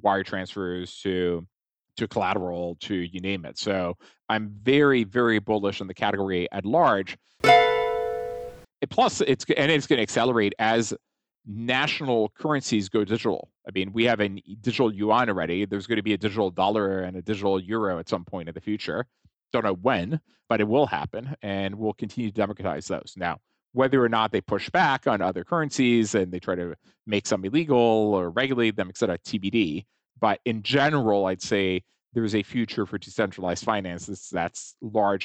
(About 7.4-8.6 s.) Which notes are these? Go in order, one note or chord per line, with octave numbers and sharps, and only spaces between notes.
A4 B4 F5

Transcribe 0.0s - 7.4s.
wire transfers to to collateral to you name it. So I'm very, very bullish on the category at large.